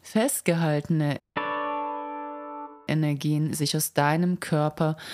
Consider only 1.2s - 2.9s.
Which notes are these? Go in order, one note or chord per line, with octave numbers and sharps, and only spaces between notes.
D4 A4 B4 C#5 D5